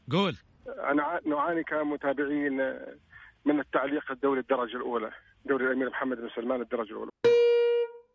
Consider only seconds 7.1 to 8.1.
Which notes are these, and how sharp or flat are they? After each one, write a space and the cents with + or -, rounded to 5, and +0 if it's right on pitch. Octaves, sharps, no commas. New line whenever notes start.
A#4 +30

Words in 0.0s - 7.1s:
قول. أنا نعاني كمتابعين من التعليق الدوري الدرجة الأولى دوري الأمير محمد بن سلمان الدرجة الأولى.